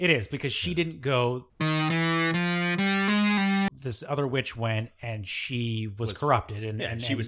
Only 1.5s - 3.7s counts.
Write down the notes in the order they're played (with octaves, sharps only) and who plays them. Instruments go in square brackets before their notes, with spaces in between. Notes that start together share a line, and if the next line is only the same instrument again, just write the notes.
[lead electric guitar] D#3
E3
F3
G3
G#3
G3